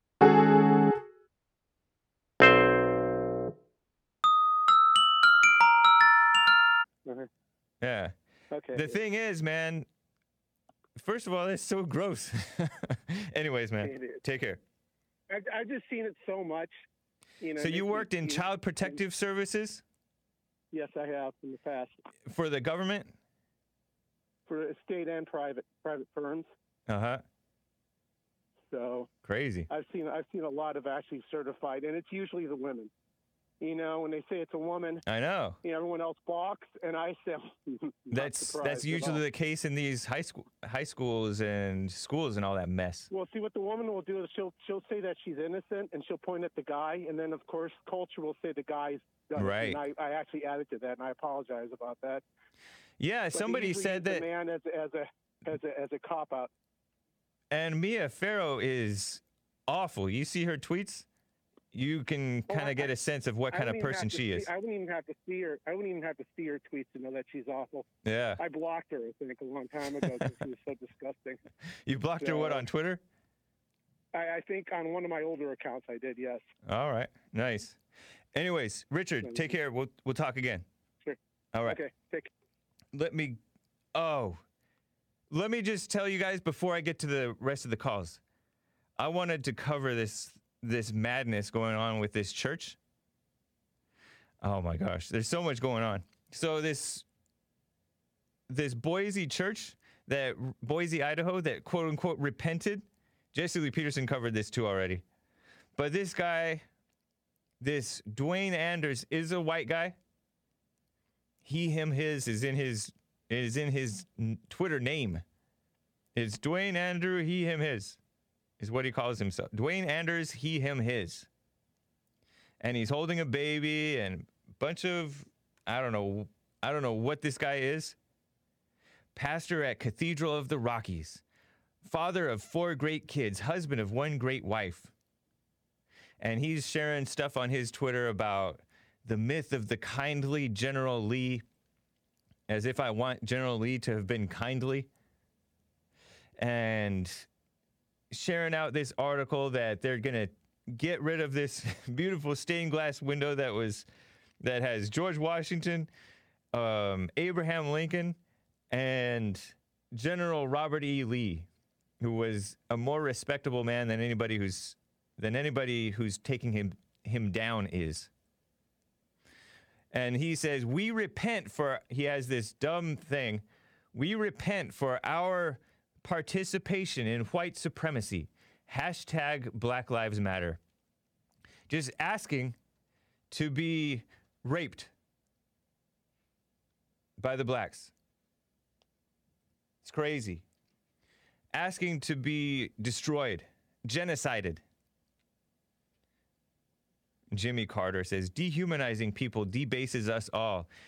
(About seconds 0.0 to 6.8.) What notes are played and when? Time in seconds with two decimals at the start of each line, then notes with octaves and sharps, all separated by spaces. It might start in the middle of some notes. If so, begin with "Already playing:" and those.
0.21 D#3 G#3 C#4 F#4 G#4 A4
2.40 B1 C4 C5
4.24 D#6
4.68 E6
4.96 F#7
5.23 F6
5.43 D7
5.61 A#5
5.85 E6
6.01 A6
6.35 F7
6.47 F6